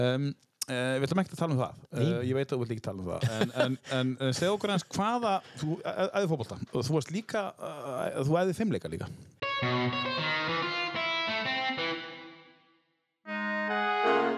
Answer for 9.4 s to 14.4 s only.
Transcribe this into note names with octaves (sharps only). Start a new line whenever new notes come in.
C#5
B2
C#5
C5
D#3
E3
F4
E4
A3
C4
E3
G#3 D#4
G#4 F#5
C#3 A3 A#3 F4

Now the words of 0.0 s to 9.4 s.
Um, uh, við ætlum ekki að tala um það, uh, ég veit að þú vilt ekki tala um það, en, en, en, en segð okkur hans hvaða, þú æði fótbolta? Og þú varst líka, uh, þú æði fimmleika líka.